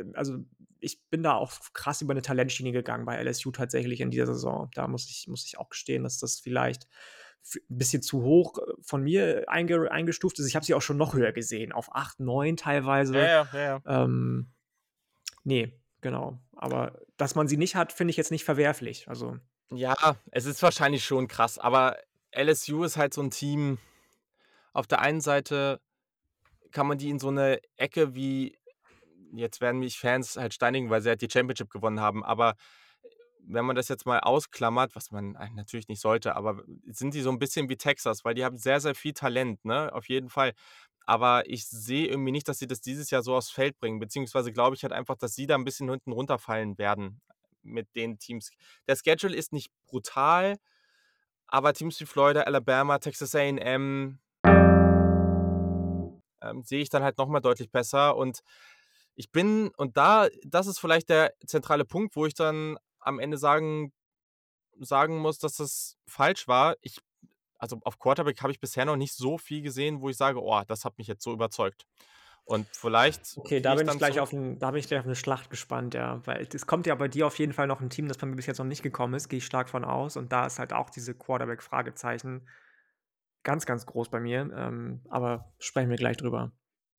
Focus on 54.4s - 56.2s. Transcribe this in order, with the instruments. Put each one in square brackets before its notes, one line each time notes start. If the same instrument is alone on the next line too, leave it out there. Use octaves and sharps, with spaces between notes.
[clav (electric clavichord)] F2 G3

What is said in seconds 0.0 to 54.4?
also ich bin da auch krass über eine Talentschiene gegangen bei LSU tatsächlich in dieser Saison. Da muss ich, muss ich auch gestehen, dass das vielleicht ein bisschen zu hoch äh, von mir einge, eingestuft ist. Ich habe sie auch schon noch höher gesehen, auf 8, 9 teilweise. Ja, ja, ja. Ähm, nee, genau. Aber dass man sie nicht hat, finde ich jetzt nicht verwerflich. Also. Ja, es ist wahrscheinlich schon krass, aber LSU ist halt so ein Team. Auf der einen Seite kann man die in so eine Ecke wie, jetzt werden mich Fans halt steinigen, weil sie halt die Championship gewonnen haben, aber wenn man das jetzt mal ausklammert, was man natürlich nicht sollte, aber sind die so ein bisschen wie Texas, weil die haben sehr, sehr viel Talent, ne? Auf jeden Fall. Aber ich sehe irgendwie nicht, dass sie das dieses Jahr so aufs Feld bringen. Beziehungsweise glaube ich halt einfach, dass sie da ein bisschen hinten runterfallen werden mit den Teams. Der Schedule ist nicht brutal, aber Teams wie Florida, Alabama, Texas AM